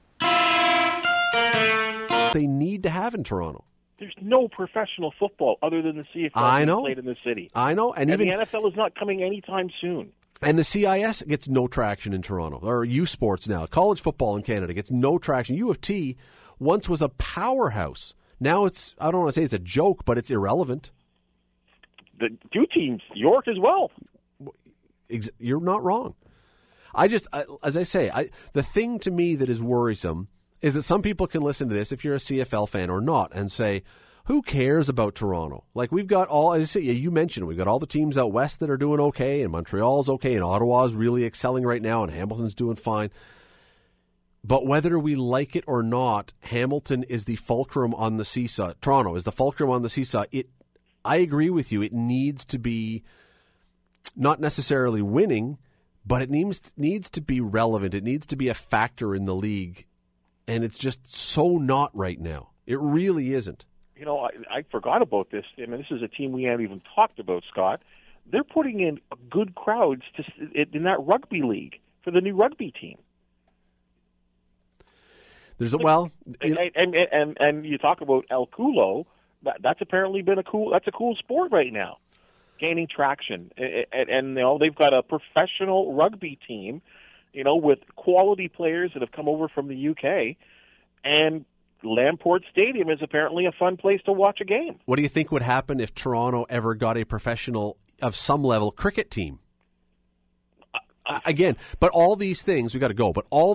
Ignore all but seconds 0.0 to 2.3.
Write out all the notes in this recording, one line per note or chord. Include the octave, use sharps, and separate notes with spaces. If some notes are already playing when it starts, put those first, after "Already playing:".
E4 F4
F5
A#3 A#4
A3
F4 A#4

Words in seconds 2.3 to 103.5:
they need to have in Toronto. There's no professional football other than the CFL I know. played in the city. I know. And, And even, the NFL is not coming anytime soon. And the CIS gets no traction in Toronto, or U Sports now. College football in Canada gets no traction. U of T once was a powerhouse. Now it's I don't want to say it's a joke, but it's irrelevant. The two teams, York as well. You're not wrong. I just, I, as I say, I, the thing to me that is worrisome is that some people can listen to this if you're a CFL fan or not and say, who cares about Toronto? Like we've got all, as I say, you mentioned, we've got all the teams out west that are doing okay, and Montreal's okay, and Ottawa's really excelling right now, and Hamilton's doing fine. But whether we like it or not, Hamilton is the fulcrum on the seesaw. Toronto is the fulcrum on the seesaw. It, I agree with you. It needs to be not necessarily winning, but it needs needs to be relevant. It needs to be a factor in the league, and it's just so not right now. It really isn't. You know, I, I forgot about this. I mean, this is a team we haven't even talked about, Scott. They're putting in good crowds to in that rugby league for the new rugby team. There's a well, and, and and and you talk about El Culo. That, that's apparently been a cool. That's a cool sport right now, gaining traction. And, you know they've got a professional rugby team, you know, with quality players that have come over from the UK, and Lamport Stadium is apparently a fun place to watch a game. what do you think would happen if Toronto ever got a professional of some level cricket team? Uh, again, but all these things we got to go. But all